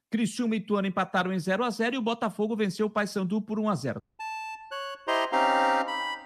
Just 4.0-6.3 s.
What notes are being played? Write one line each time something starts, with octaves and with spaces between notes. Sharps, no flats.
A5
C#5 F#6
E4 G4 C5 D#5 A#5 C6
C4 C#4 D#4 G4 F5 A#5
B5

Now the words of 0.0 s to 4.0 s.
Criciúma e Ituano empataram em 0 a 0 e o Botafogo venceu o Paysandu por 1 a 0.